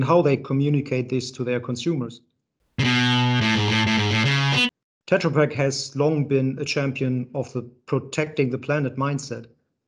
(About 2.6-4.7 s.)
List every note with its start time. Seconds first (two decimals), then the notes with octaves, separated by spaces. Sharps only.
2.79 C#3
2.84 B2
3.41 A2
3.55 G#2
3.68 A2
3.87 A2
3.97 G#2
4.11 A2
4.25 C#3
4.53 B3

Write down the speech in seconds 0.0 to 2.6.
how they communicate this to their consumers.